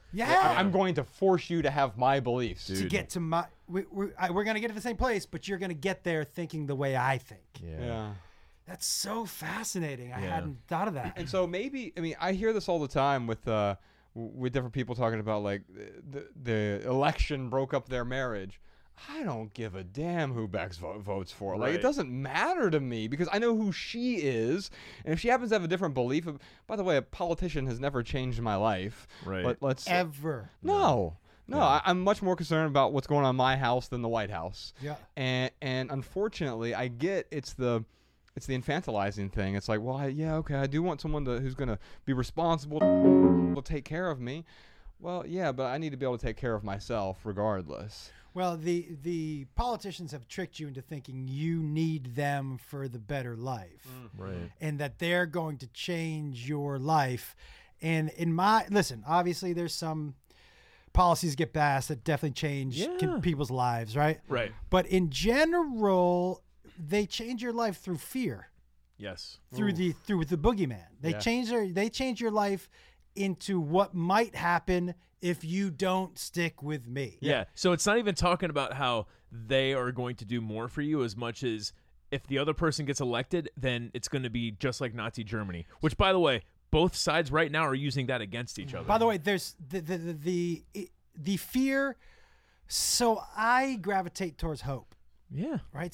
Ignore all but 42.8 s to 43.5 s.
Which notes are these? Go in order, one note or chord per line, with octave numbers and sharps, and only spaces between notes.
F#2 D#5
C#3 F#3
F2